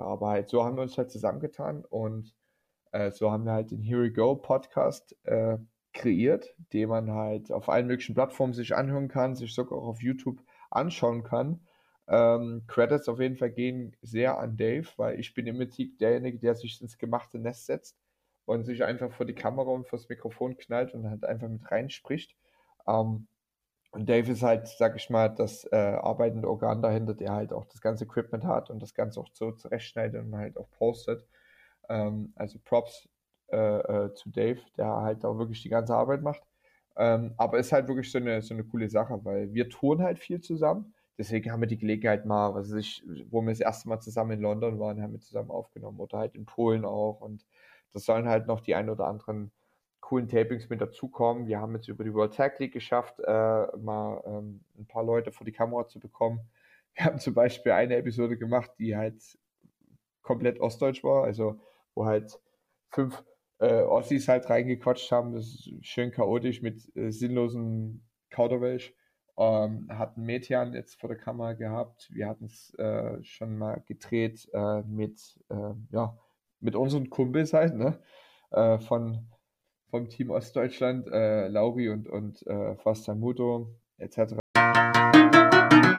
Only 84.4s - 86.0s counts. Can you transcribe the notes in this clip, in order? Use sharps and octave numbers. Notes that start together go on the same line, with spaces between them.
A#2
A#2
A#2
A#2 D#4
A#2 E4
A#2 F#4
B2 D#4
F#3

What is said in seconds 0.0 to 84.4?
Aber halt, so haben wir uns halt zusammengetan und äh, so haben wir halt den Here We Go Podcast äh, kreiert, den man halt auf allen möglichen Plattformen sich anhören kann, sich sogar auch auf YouTube anschauen kann. Ähm, Credits auf jeden Fall gehen sehr an Dave, weil ich bin im Prinzip derjenige, der sich ins gemachte Nest setzt und sich einfach vor die Kamera und vors Mikrofon knallt und halt einfach mit reinspricht. Ähm, und Dave ist halt, sag ich mal, das äh, arbeitende Organ dahinter, der halt auch das ganze Equipment hat und das Ganze auch so zurechtschneidet und halt auch postet. Ähm, also Props äh, äh, zu Dave, der halt auch wirklich die ganze Arbeit macht. Ähm, aber ist halt wirklich so eine, so eine coole Sache, weil wir touren halt viel zusammen. Deswegen haben wir die Gelegenheit mal, was ich, wo wir das erste Mal zusammen in London waren, haben wir zusammen aufgenommen oder halt in Polen auch. Und das sollen halt noch die ein oder anderen coolen Tapings mit dazukommen. Wir haben jetzt über die World Tag League geschafft, äh, mal ähm, ein paar Leute vor die Kamera zu bekommen. Wir haben zum Beispiel eine Episode gemacht, die halt komplett ostdeutsch war, also wo halt fünf äh, Ossis halt reingequatscht haben. Das ist schön chaotisch mit äh, sinnlosen Kauderwelsch. Ähm, hatten Metian jetzt vor der Kamera gehabt. Wir hatten es äh, schon mal gedreht äh, mit, äh, ja, mit unseren Kumpels halt, ne? Äh, von vom Team Ostdeutschland, äh, Lauri und, und äh, Fastamuto etc.